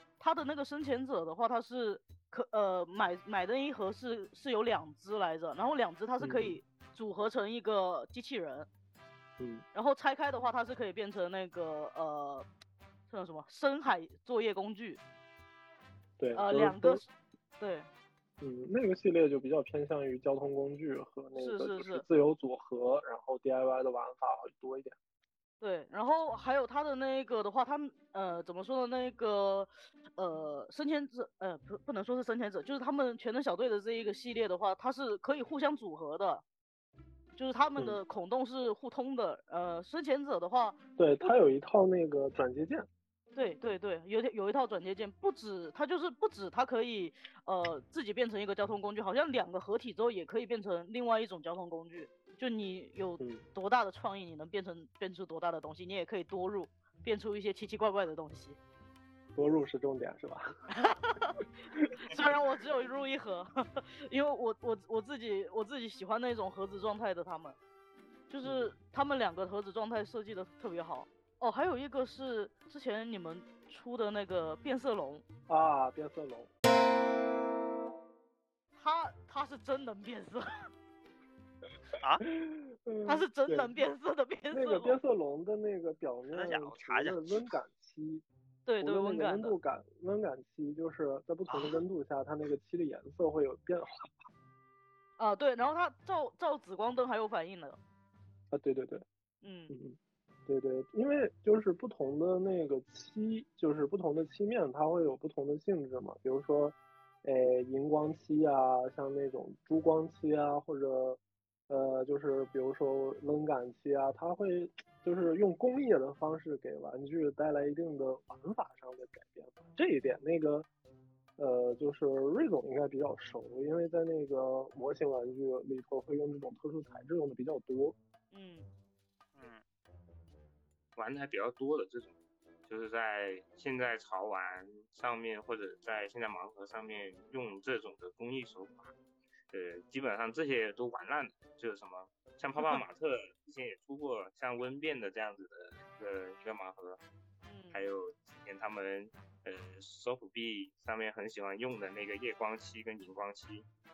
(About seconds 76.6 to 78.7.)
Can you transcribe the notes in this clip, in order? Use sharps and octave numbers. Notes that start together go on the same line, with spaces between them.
A#3 C4 E4 B4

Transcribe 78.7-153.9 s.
它它是真能变色，嗯它是真对能变色的变色龙。那个变色龙的那个表面查一下温感漆，对对，温感的温度。感温感漆，就是在不同的啊温度下，它那个漆的颜色会有变化。啊，对，然后它照照紫光灯还有反应的。啊，对对对，嗯嗯，嗯，对对，因为就是不同的那个漆，就是不同的漆面，它会有不同的性质嘛。比如说，诶，荧光漆啊，像那种珠光漆啊，或者，呃，就是比如说冷感漆啊，它会就是用工业的方式给玩具带来一定的玩法上的改变。这一点，那个，呃，就是瑞总应该比较熟，因为在那个模型玩具里头会用这种特殊材质用的比较多。嗯，嗯，玩的还比较多的这种，就是在现在潮玩上面或者在现在盲盒上面用这种的工艺手法，呃，基本上这些都玩烂了。就是什么，像泡泡玛特 之前也出过像温变的这样子的一个一个盲盒，嗯还有之前他们 呃 soft B 上面很喜欢用的那个夜光漆跟荧光漆，